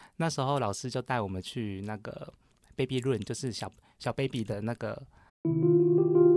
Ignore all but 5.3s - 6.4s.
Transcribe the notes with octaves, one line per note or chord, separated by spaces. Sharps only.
C3 D#3 E4
F4
F#4
G4
F4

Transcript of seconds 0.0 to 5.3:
那时候老师就带我们去那个 baby room，就是小小 baby 的那个。